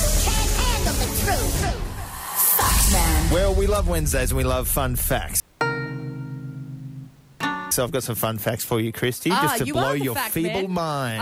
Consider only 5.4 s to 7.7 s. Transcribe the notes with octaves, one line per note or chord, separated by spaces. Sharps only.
C#2 C3 D#3 A#4
F#3 D4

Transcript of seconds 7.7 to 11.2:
So I've got some fun facts for you, Christy, just Ah, to you blow are the your fact feeble man. mind.